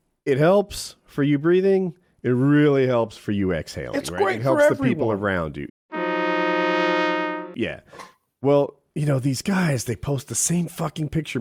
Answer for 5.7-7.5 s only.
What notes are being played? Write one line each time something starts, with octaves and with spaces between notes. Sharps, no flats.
F3 F#3 D#4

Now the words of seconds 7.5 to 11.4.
Yeah. Well, you know these guys. They post the same fucking picture.